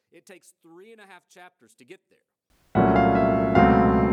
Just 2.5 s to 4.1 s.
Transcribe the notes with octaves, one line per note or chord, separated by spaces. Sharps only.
C2 A#2 F#3 A3 C#4 E5 F#5
F5
E5
C#2 B2 F#3 A3 C4 F5